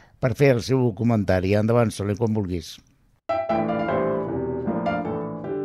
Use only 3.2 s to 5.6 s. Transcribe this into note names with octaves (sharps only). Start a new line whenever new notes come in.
E5 G5
A#1 A2 E3 A3 E5 G5
D5 F5
F5
A#1 A2 E3 G3 C5 E5
E1 E2 C3
A#1 A2 F3 A#3 D4
D5 F5
A#1 A2 E3 A4
D3 G3 G4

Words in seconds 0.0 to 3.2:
per fer el seu comentari. Endavant, Sole, quan vulguis.